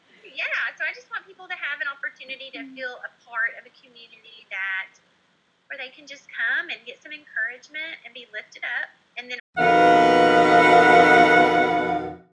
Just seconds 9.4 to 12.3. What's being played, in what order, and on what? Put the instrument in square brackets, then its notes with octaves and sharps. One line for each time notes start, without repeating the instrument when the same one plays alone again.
[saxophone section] F2 B2 D#3 B3 F5 F#5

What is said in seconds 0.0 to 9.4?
yeah, so I just want people to have an opportunity to mm-hmm. feel a part of a community that where they can just come and get some encouragement and be lifted up, and then